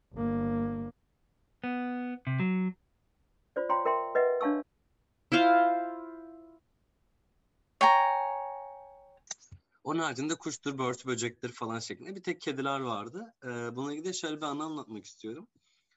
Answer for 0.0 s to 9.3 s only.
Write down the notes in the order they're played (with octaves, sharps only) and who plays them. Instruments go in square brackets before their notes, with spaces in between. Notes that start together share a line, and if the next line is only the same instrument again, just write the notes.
[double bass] G1 A#3
[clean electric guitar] B3
C3
F#3
[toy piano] F4 C5 D5
F4 C#5 F5 G5 A#5 C6
A#4 E5 G5 C6
B4 D#5 E5 F#5
D4 C#5 F5 A5 C#6 E6
[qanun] E4 F4 C5 F5
[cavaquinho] C#5 G5 G#5 A#5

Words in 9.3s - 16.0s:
Onun haricinde kuştur, börtü, böcektir falan şeklinde bir tek kediler vardı. E, bununla ilgili şöyle bir anı anlatmak istiyorum.